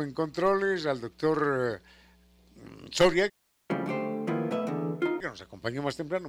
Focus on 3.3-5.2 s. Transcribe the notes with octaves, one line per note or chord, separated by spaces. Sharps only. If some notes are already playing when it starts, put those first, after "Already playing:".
F2 A2 C#3 F3 G3
D3 A3 G4 C5
D#3 F3 A#3 B3 E4
B2 A3 B3 B4 E5
E2 D3
D#4 F4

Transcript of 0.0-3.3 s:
en controles. Al doctor eh, Soria,